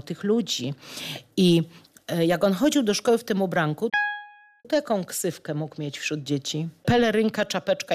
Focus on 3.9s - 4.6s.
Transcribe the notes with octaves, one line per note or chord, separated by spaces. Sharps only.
G#5